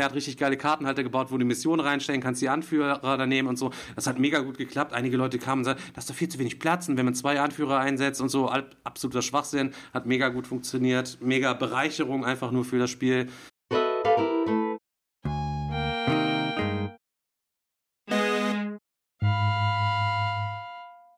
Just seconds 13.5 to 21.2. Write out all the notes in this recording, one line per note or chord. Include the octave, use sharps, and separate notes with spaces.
F#4 A4 B4 C5 D#5 E5
G4 A4 B4 F5
E4 G4 A#4
A3 B4
D2 G#5
A#3 G5
C3 D#3 D#4
G2 G#3 D#4
G#3 B3 D#5
G#2 F5 B5